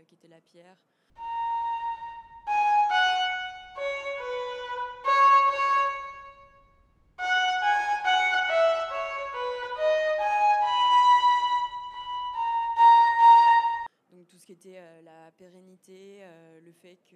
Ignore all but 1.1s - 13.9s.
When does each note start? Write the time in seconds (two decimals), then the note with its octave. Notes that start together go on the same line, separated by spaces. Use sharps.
1.20 A#5
2.49 G#5
2.91 F#5
3.77 C#5
4.19 B4
5.06 C#5
5.49 C#5
7.20 F#5
7.63 G#5
8.05 F#5
8.48 E5
8.91 C#5
9.34 B4
9.77 D#5
10.20 G#5
10.63 B5
11.92 B5
12.34 A#5
12.78 A#5
13.20 A#5